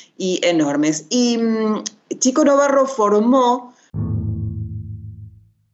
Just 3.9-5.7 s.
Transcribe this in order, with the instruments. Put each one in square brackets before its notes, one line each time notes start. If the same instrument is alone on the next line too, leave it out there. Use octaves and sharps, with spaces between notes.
[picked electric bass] G#1 E2 A2